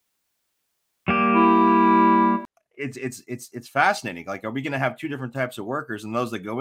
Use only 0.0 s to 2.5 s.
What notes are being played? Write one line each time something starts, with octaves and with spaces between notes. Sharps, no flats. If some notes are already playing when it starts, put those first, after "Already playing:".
G3 A#3 G4
E4